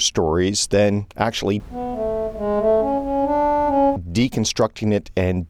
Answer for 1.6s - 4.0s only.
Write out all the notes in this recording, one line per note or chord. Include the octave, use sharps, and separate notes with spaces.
B3
A3
A3
G#3
A3
C#4
C#4
D4
C#4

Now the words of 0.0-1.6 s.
stories, then actually